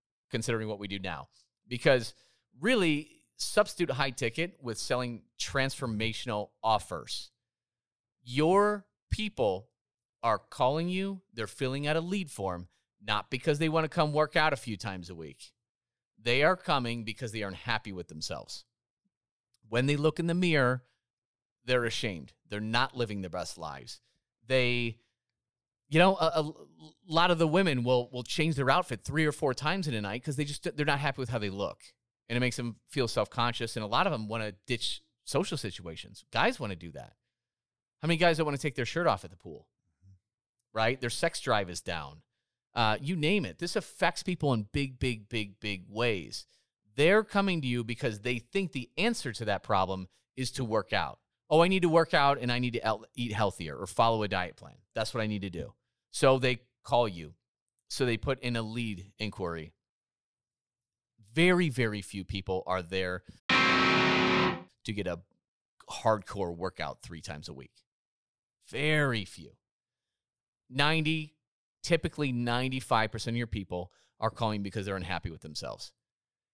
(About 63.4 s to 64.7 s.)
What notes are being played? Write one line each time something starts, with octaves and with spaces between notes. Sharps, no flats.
F#3 C4